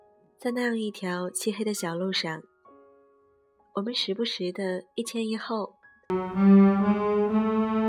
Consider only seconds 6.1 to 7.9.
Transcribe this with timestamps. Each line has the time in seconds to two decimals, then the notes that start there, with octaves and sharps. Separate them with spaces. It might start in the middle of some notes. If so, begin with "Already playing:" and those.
Already playing: F#3
6.35 G3
6.83 G#3
7.31 A3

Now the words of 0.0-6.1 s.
在那样一条漆黑的小路上，我们时不时的一前一后